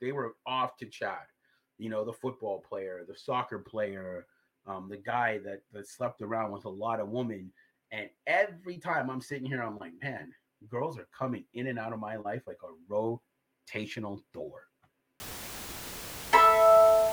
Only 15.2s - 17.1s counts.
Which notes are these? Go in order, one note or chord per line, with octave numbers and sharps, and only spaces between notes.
A4 E5 B5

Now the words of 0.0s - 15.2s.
They were off to Chad. You know, the football player, the soccer player, um, the guy that, that slept around with a lot of women. And every time I'm sitting here, I'm like, man, girls are coming in and out of my life like a rotational door.